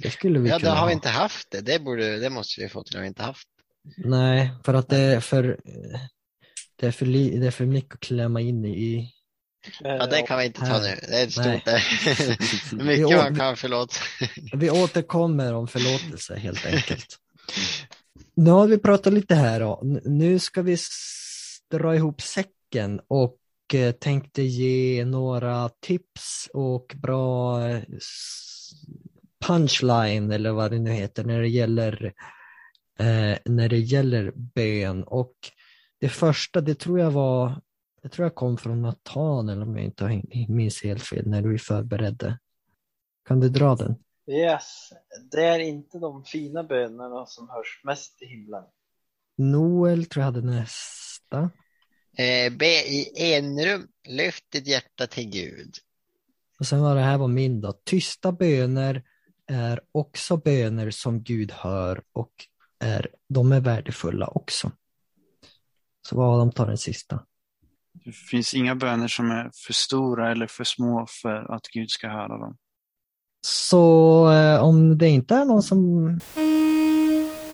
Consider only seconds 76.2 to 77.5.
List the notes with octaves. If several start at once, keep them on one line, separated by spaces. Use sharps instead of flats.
D#4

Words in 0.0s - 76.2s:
Det skulle vi Ja, det kunna har vi ha. inte haft det. Det, borde, det måste vi få till att vi inte haft. Nej, för att det är för, det är för, li, det är för mycket att klämma in i. Ja, det kan vi inte ta nu. Det är ett stort. Det mycket Jo, man vi- kan förlåta. Vi återkommer om förlåtelse helt enkelt. Nu har vi pratat lite här då. Nu ska vi dra ihop säcken och tänkte ge några tips och bra eh, punchline eller vad det nu heter när det gäller eh, när det gäller bön. Och det första, det tror jag var, det tror jag kom från Nathan eller om jag inte minns helt fel när du förberedde. Kan du dra den? Yes, det är inte de fina bönerna som hörs mest i himlen. Noel tror jag hade nästa. Eh, be i enrum. Lyft ditt hjärta till Gud. Och sen var det här var min då. Tysta böner är också böner som Gud hör och är, de är värdefulla också. Så vad de tar den sista. Det finns inga böner som är för stora eller för små för att Gud ska höra dem. Så eh, om det inte är någon som